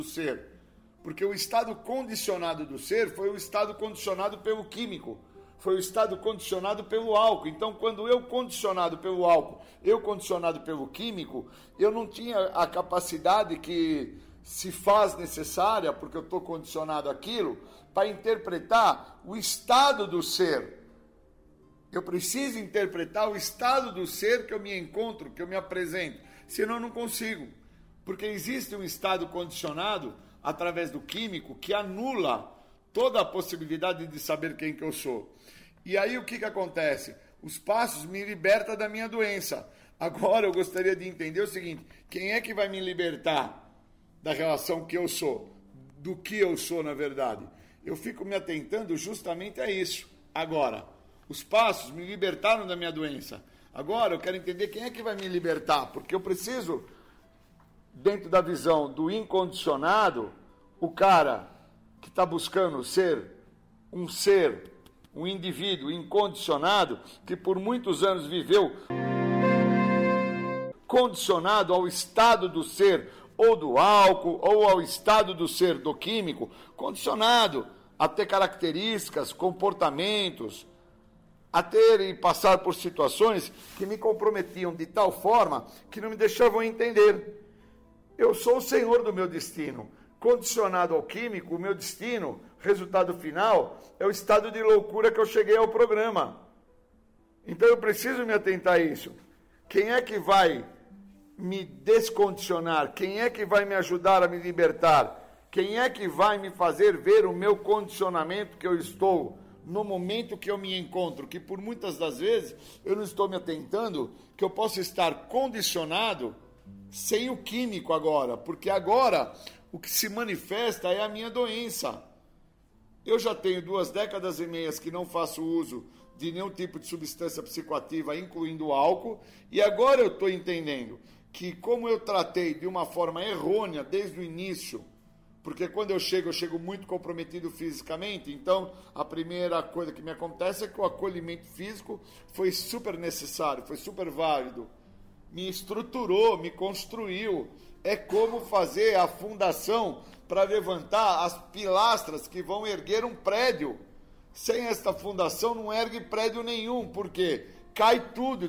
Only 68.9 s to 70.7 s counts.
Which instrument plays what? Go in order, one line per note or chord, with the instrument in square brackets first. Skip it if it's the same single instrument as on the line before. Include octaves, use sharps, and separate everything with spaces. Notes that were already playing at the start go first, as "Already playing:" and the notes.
Already playing: [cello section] C3 G3 A#3 F4
C5
C5